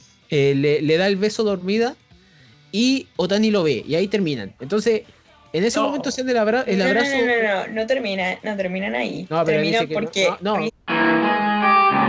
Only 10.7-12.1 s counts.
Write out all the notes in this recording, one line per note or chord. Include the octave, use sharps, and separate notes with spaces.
E3 A#3
G#3
G4
C#2 A#2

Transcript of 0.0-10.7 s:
eh, le, le da el beso dormida y Otani lo ve y ahí terminan. Entonces, en ese No. momento se el, abra- el No, no, abrazo. No, no, no, no, termina, no terminan ahí. No, no, porque no,